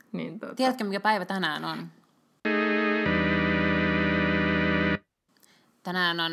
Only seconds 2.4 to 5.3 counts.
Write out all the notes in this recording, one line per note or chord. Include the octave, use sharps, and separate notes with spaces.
A3 D#4 G#4
E2 G3 D4 D#4 B4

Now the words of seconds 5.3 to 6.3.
Tänään on...